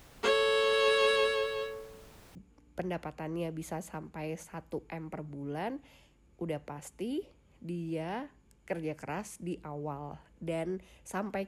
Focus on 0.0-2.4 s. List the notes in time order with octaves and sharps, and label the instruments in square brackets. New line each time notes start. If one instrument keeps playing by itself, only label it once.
[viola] A4 C#5